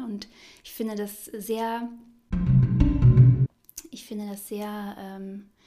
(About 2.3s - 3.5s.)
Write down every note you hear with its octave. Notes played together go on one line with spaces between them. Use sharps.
F3
C3 F#3
G#2
D4
D2 B2
C#3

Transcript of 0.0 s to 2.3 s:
Und ich finde das sehr